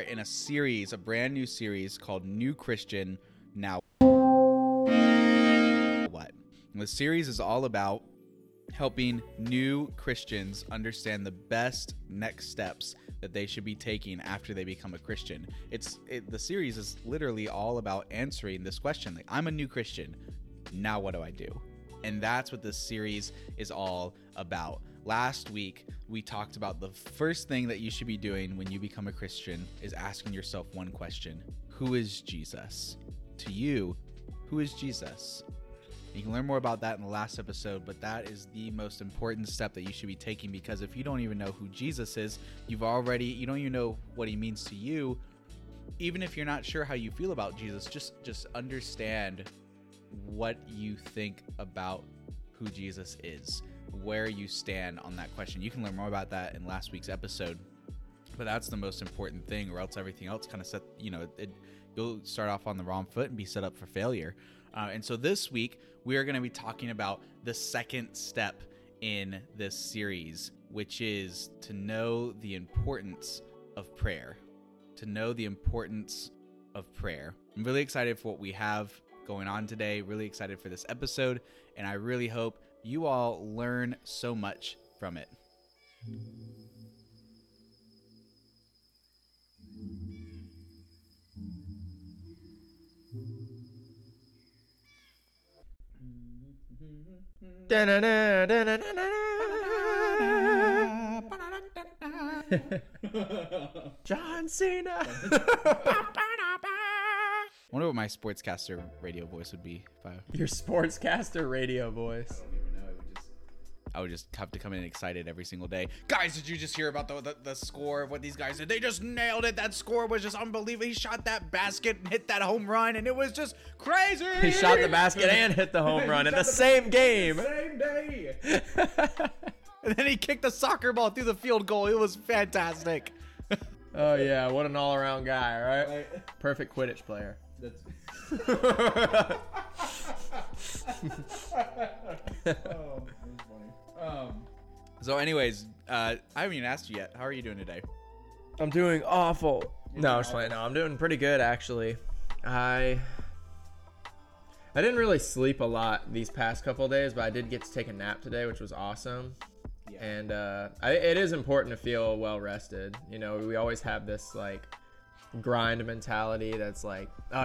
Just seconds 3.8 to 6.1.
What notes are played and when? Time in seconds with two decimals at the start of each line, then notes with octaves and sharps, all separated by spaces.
4.01 C4
4.89 A#3 D#4